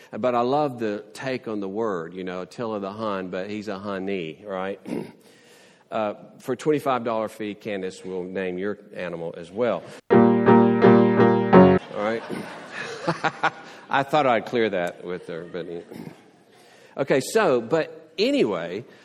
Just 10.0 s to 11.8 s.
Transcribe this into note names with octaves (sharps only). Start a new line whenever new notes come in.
A#2 G3 A#3
A#2 G3 A#3
A#2 G3 A#3
A#2 G3 A#3
F#2 C#3 F#3